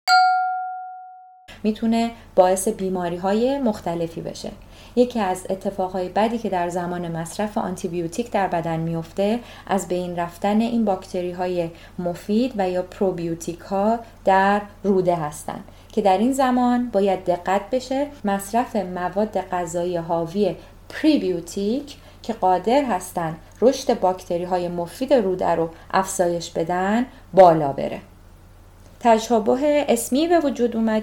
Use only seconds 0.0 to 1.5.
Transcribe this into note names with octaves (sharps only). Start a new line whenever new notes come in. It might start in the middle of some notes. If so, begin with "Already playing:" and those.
F#5 F6